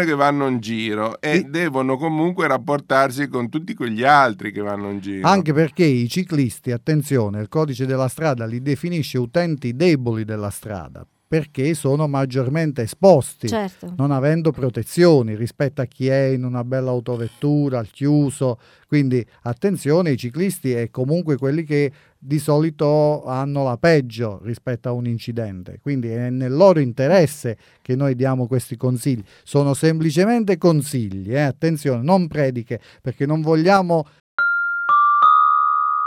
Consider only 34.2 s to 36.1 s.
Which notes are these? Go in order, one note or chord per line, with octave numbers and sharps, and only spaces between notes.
F6
D6
D#6